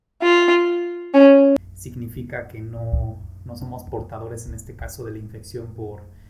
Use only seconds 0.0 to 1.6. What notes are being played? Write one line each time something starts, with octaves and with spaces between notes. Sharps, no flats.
F4
C#4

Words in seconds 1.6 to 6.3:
significa que no, no somos portadores en este caso de la infección por